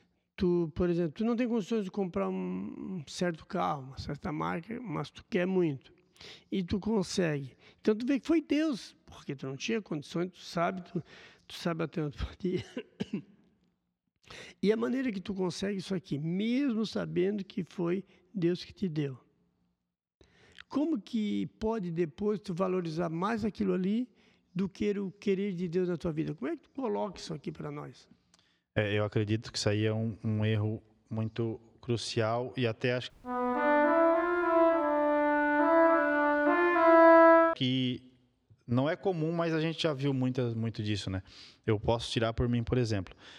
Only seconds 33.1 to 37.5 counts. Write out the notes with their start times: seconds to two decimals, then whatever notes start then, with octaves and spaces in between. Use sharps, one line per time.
33.26 B3
33.55 D4
33.84 E4
34.13 F4
34.42 E4
34.72 D4
35.60 E4
35.88 D4
36.47 F4
36.75 E4